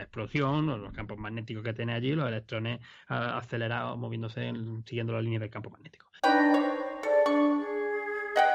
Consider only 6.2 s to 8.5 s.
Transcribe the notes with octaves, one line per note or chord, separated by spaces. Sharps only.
D4 D#4 B4 C#5 D#5 G5
C5 C#5
G#4 A4 D5
D4 C#6
G#4
D#5 F#5 G5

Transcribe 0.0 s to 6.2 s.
explosión, o los campos magnéticos que tiene allí, los electrones acelerados moviéndose siguiendo la línea del campo magnético.